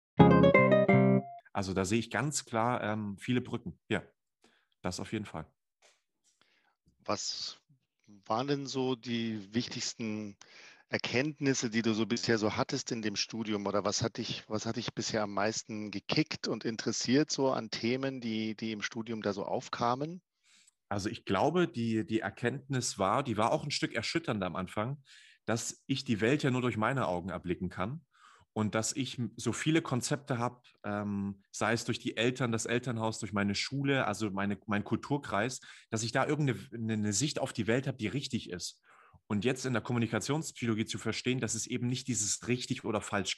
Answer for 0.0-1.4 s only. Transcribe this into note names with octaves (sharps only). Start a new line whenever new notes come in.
F2 C#3 F3 G#3 G#4
C5
C#5
C3 G3 C5
D#5
C3 G3 F5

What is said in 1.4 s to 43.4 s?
Also da sehe ich ganz klar ähm, viele Brücken. Ja, das auf jeden Fall. Was waren denn so die wichtigsten Erkenntnisse, die du so bisher so hattest in dem Studium oder was hat dich, was hat dich bisher am meisten gekickt und interessiert so an Themen, die, die im Studium da so aufkamen? Also ich glaube, die, die Erkenntnis war, die war auch ein Stück erschütternd am Anfang, dass ich die Welt ja nur durch meine Augen erblicken kann und dass ich so viele Konzepte habe, ähm, sei es durch die Eltern, das Elternhaus, durch meine Schule, also meine, mein Kulturkreis, dass ich da irgendeine eine Sicht auf die Welt habe, die richtig ist. Und jetzt in der Kommunikationspsychologie zu verstehen, dass es eben nicht dieses richtig oder falsch